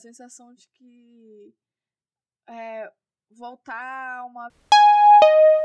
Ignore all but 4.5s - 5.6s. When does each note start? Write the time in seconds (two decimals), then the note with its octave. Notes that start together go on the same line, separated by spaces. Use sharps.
4.72 G#5
5.22 D#5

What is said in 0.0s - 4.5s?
sensação de que é, voltar a uma